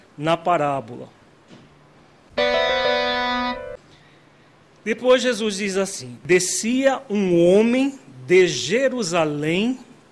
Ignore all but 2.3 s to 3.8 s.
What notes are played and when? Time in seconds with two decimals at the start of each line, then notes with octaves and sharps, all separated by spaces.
2.38 B3 B4 D5
2.53 C5 E5
2.69 C5 E5
2.85 B4 D5